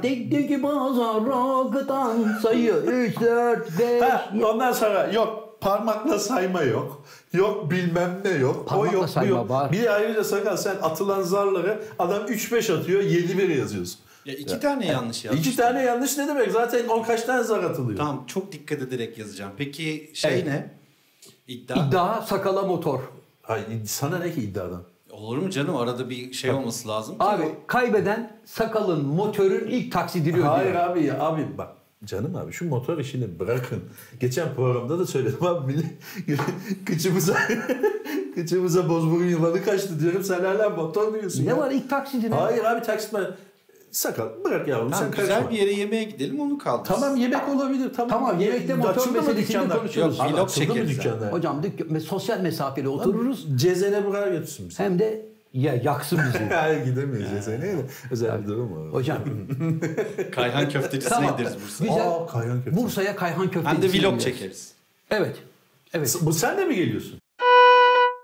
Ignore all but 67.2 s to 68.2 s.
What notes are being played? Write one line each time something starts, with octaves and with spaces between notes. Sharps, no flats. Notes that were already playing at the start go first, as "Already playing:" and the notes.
B4